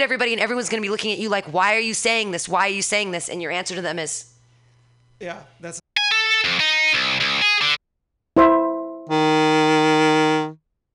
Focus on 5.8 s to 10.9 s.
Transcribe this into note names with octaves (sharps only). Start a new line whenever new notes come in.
G#5
A4
F2
D#4
C2
C#2
G#4
D3
E4 C5 E5
D#3